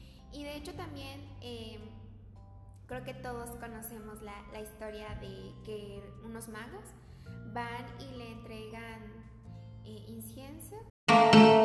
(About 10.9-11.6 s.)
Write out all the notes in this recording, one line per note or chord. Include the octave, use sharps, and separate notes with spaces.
A3 A#3
A3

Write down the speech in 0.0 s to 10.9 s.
Y de hecho también em, creo que todos conocemos la, historia de que unos magos van y le entregan eh, incienso,